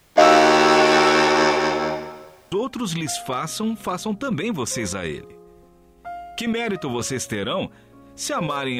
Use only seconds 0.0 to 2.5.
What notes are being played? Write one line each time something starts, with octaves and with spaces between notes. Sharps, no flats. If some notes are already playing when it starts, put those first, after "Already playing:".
D#2 F#4 G4 A4 D#5 F5 E6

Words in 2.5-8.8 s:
outros lhes façam, façam também vocês a ele. Que mérito vocês terão se amarem